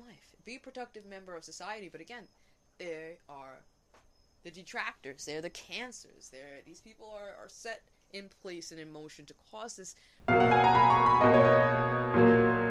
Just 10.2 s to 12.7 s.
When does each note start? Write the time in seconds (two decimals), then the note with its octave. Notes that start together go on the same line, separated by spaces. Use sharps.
10.28 B2 F#3 A#3 F5
10.40 F#5
10.51 G#5
10.64 A#5
10.75 B5
10.90 C#6
11.06 B5
11.21 B2 A#3 D#5
11.34 C#5
11.45 D#5
12.14 A#2 F#3 A#3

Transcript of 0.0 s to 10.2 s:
life. Be a productive member of society. But again, they are the detractors. They're the cancers. They're these people are, are set in place and in motion to cause this